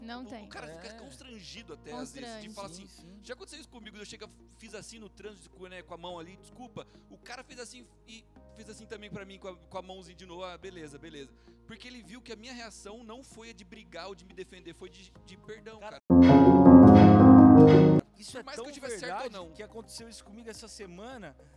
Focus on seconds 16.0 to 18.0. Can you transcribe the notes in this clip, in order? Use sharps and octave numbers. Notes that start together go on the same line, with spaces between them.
F2
C#3
F#3
F2
G#2
F3
C4
D#4
D#3
F#3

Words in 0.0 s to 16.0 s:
Não o, tem. O cara É. fica constrangido até, às vezes, de Constrange. falar assim, sim. já aconteceu isso comigo, eu chego, fiz assim no trânsito com, né, com a mão ali, desculpa. O cara fez assim e fez assim também pra mim com a, com a mãozinha de novo, ah, beleza, beleza. Porque ele viu que a minha reação não foi a de brigar ou de me defender, foi de, de perdão, cara.